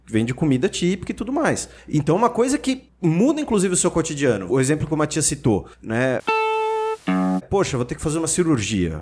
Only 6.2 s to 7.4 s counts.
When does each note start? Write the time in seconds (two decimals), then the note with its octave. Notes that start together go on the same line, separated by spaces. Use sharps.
6.28 A4
7.08 F#2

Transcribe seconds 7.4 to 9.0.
Poxa, vou ter que fazer uma cirurgia.